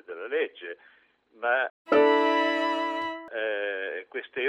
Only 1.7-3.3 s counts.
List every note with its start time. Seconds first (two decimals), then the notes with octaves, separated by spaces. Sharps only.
1.92 D4 E4 A4 D5 B5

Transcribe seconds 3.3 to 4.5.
eh, queste